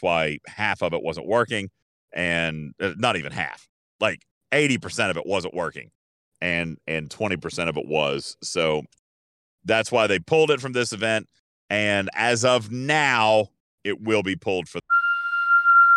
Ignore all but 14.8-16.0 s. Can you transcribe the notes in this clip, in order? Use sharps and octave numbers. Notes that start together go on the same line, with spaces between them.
F6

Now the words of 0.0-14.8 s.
why half of it wasn't working, and uh, not even half. Like eighty percent of it wasn't working, and and twenty percent of it was. So that's why they pulled it from this event. And as of now, it will be pulled for